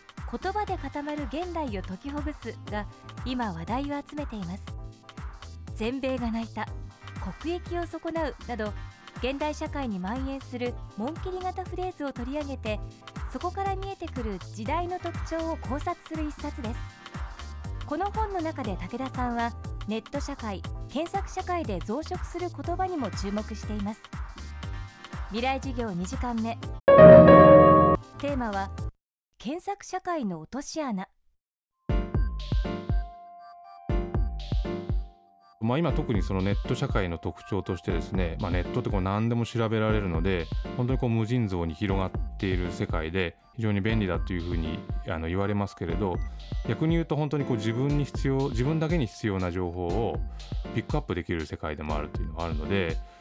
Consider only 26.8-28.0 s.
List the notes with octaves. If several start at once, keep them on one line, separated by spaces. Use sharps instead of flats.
C#5
F1 D#2 D#3 D#5
C#5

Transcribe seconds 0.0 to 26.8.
言葉で固まる現代を解きほぐす」が今話題を集めています。全米が泣いた国益を損なうなど現代社会に蔓延する紋切り型フレーズを取り上げてそこから見えてくる時代の特徴を考察する一冊です。この本の中で武田さんはネット社会検索社会で増殖する言葉にも注目しています。未来授業2時間目。